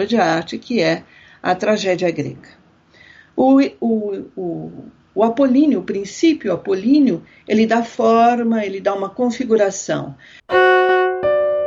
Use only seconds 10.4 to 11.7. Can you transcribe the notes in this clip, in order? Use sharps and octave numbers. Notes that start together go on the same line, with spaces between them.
F#4 C5
D5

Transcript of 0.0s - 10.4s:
de arte que é a tragédia grega. O, o, o, o apolíneo, o princípio apolíneo, ele dá forma, ele dá uma configuração.